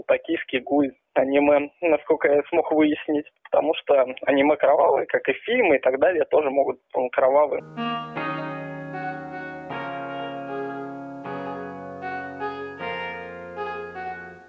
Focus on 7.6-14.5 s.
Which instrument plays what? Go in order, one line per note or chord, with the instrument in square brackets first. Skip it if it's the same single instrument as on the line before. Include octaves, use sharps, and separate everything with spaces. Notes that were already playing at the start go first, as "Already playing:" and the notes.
Already playing: [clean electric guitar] D#2 D#3 G#3
[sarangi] A#3
[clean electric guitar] D#2 D#3 F#3 C#4 G#4 [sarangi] D#4
[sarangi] F#4
F#4
[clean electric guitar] C#3 F3 A#3 C#4 [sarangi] A#4
[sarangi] A#4
G#4
[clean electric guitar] F#2 C#3 F#3 B3 [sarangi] G#4
[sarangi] F#4
G#4
[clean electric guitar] F2 F3 A#3 F4 [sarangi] A#4
[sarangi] G#4
F#4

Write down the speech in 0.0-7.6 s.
токийский гуль аниме, насколько я смог выяснить, потому что аниме кровавые, как и фильмы и так далее, тоже могут, кровавые